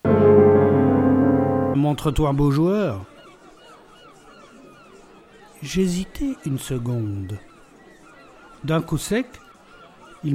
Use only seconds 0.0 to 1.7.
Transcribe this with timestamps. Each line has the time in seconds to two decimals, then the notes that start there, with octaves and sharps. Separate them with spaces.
0.05 G2 D3 F3 G#3 A3 A4
0.21 G#3 G#4
0.38 G3 G4
0.55 C#3 C#4
0.72 C4
0.89 B3
1.04 C4
1.21 C#3 C#4
1.38 C4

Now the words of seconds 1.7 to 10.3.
montre-toi beau joueur. J'hésitai une seconde. D'un coup sec, il